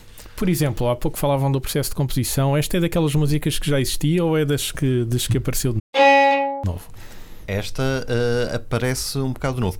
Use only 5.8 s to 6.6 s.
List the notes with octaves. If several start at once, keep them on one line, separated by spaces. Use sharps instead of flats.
C#4